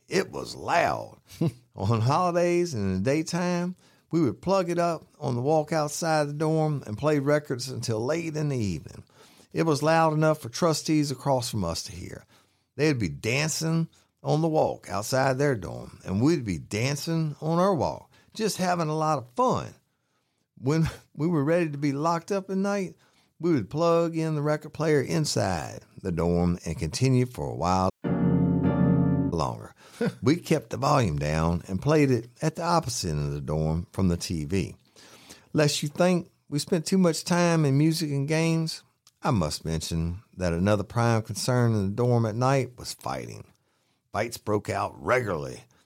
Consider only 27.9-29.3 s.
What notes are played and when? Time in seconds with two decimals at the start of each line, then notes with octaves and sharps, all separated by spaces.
28.04 F2 C#3 F#3 A#3 D4
28.63 F2 C#3 F#3 A#3 D4